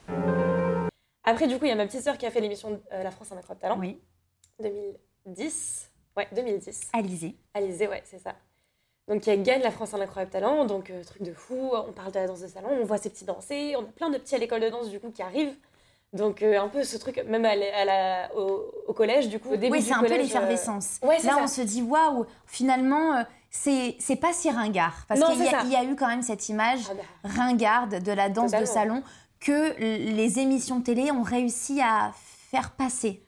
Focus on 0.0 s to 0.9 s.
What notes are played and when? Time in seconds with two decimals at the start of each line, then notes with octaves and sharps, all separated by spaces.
0.08 F2 C#3 F#3 A4
0.28 C5
0.39 A#4
0.49 C5
0.58 A#4
0.68 A4